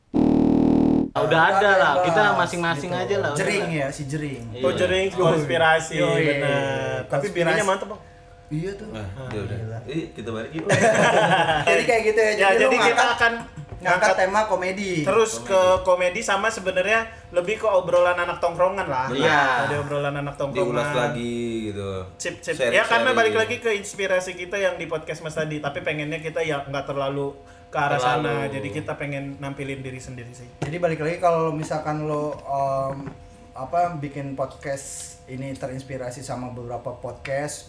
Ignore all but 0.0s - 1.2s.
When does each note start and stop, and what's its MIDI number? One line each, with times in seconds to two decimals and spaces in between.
0.14 1.01 27